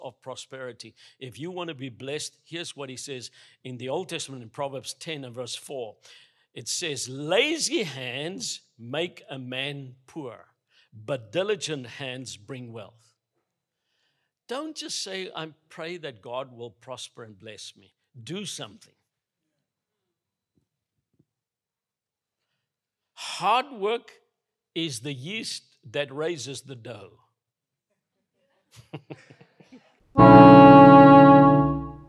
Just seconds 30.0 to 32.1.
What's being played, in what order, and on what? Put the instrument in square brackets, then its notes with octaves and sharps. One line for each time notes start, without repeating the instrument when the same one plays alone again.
[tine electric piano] B1 D3 E4 [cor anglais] C#4